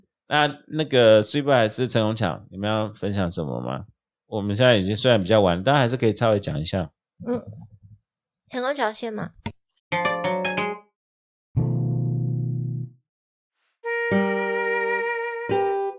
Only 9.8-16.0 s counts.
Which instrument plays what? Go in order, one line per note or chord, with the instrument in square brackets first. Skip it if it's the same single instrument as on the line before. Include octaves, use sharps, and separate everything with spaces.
[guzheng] F3
D5
F#3
G#5
G#3
[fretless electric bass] B2 D#3 F3 A3
[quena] A#4
[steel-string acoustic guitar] G3
G4 B4